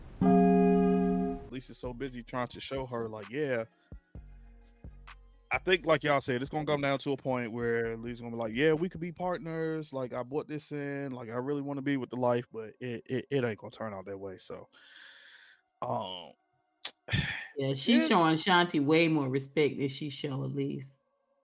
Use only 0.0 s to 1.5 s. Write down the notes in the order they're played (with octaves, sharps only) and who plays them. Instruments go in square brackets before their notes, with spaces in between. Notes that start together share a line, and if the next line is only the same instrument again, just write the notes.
[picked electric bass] F#3 [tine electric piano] C4 F5 [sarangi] G#4